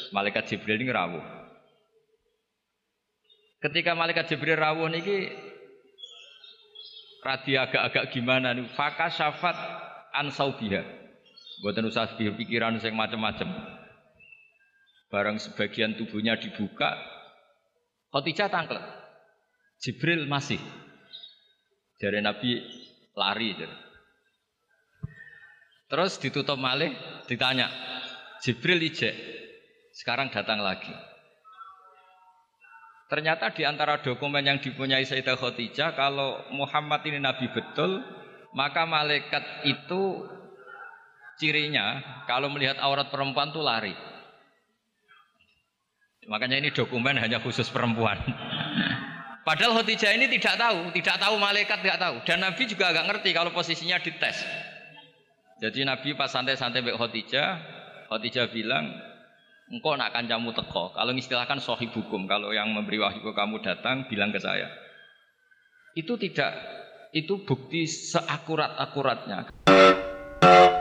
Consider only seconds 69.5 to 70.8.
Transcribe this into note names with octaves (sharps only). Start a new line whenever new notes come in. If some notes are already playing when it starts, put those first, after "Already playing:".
F#2
F2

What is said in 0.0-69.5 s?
malaikat Jibril ini rawuh. Ketika malaikat Jibril rawuh niki radi agak-agak gimana nih? Faka syafat ansaubiha. Buatan usah pikiran yang macam-macam. Barang sebagian tubuhnya dibuka, Khadijah tangklet. Jibril masih. Dari Nabi lari jadi. Terus ditutup malih, ditanya, Jibril ijek, sekarang datang lagi. Ternyata di antara dokumen yang dipunyai Sayyidah Khadijah kalau Muhammad ini nabi betul, maka malaikat itu cirinya kalau melihat aurat perempuan tuh lari. Makanya ini dokumen hanya khusus perempuan. Padahal Khadijah ini tidak tahu, tidak tahu malaikat tidak tahu dan Nabi juga agak ngerti kalau posisinya dites. Jadi Nabi pas santai-santai Mbak Khadijah, Khadijah bilang, engkau nak kancamu teko. Kalau istilahkan sohib hukum, kalau yang memberi wahyu ke kamu datang, bilang ke saya. Itu tidak, itu bukti seakurat-akuratnya.